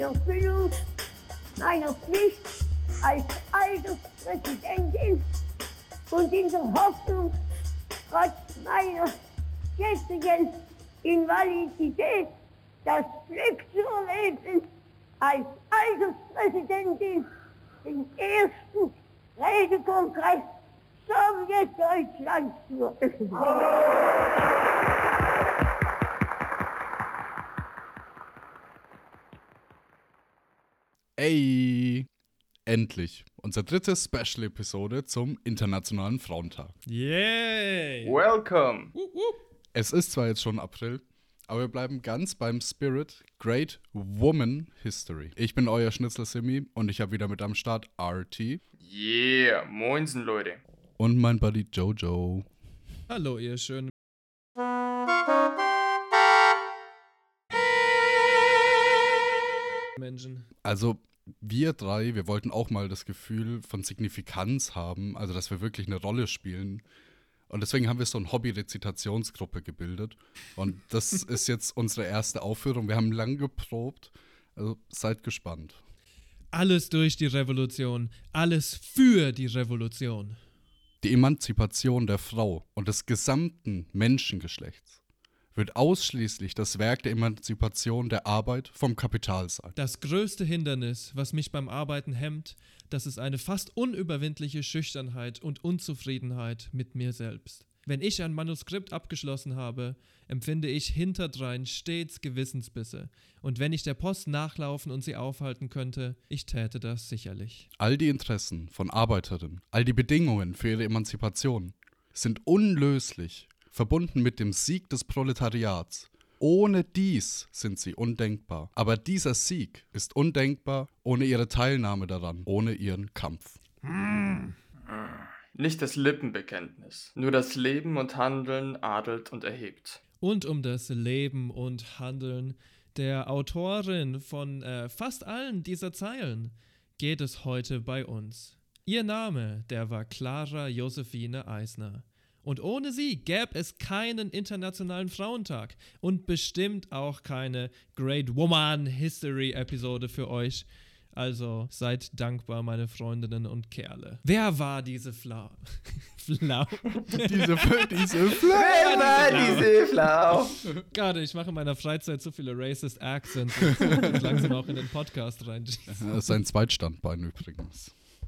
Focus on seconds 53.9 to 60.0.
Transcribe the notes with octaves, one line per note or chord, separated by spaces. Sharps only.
B3
F4 F5 C#6
C#4 D#4
G4 C6
G4 A4 F5 A#5 B5 C#6
A#4 B4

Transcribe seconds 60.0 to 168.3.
Menschen. Also, wir drei, wir wollten auch mal das Gefühl von Signifikanz haben, also dass wir wirklich eine Rolle spielen. Und deswegen haben wir so eine Hobby-Rezitationsgruppe gebildet. Und das ist jetzt unsere erste Aufführung. Wir haben lang geprobt. Also seid gespannt. Alles durch die Revolution, alles für die Revolution. Die Emanzipation der Frau und des gesamten Menschengeschlechts wird ausschließlich das Werk der Emanzipation der Arbeit vom Kapital sein. Das größte Hindernis, was mich beim Arbeiten hemmt, das ist eine fast unüberwindliche Schüchternheit und Unzufriedenheit mit mir selbst. Wenn ich ein Manuskript abgeschlossen habe, empfinde ich hinterdrein stets Gewissensbisse, und wenn ich der Post nachlaufen und sie aufhalten könnte, ich täte das sicherlich. All die Interessen von Arbeiterinnen, all die Bedingungen für ihre Emanzipation sind unlöslich verbunden mit dem Sieg des Proletariats. Ohne dies sind sie undenkbar. Aber dieser Sieg ist undenkbar ohne ihre Teilnahme daran, ohne ihren Kampf. Mmh. Nicht das Lippenbekenntnis, nur das Leben und Handeln adelt und erhebt. Und um das Leben und Handeln der Autorin von äh, fast allen dieser Zeilen geht es heute bei uns. Ihr Name, der war Clara Josephine Eisner. Und ohne sie gäbe es keinen Internationalen Frauentag und bestimmt auch keine Great Woman History Episode für euch. Also seid dankbar, meine Freundinnen und Kerle. Wer war diese Flau? Flau? diese, diese Flau? Wer war diese Flau? Gerade, ich mache in meiner Freizeit so viele racist Accents und langsam auch in den Podcast rein. Das ist sein Zweitstandbein übrigens.